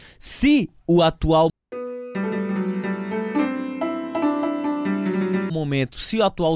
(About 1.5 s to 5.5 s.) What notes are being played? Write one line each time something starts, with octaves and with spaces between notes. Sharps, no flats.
B3
G3
A3
G3
G3
F#3
G3
A3
D4
C4
E4
E4
D4
E4
D4
G3
F#3
G3
F#3
G3